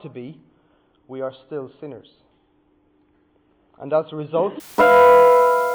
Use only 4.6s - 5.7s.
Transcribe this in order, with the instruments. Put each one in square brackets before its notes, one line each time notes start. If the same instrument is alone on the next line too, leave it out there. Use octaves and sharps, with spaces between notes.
[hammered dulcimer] B4 E5 F5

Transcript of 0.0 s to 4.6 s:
to be, we are still sinners. And as a result,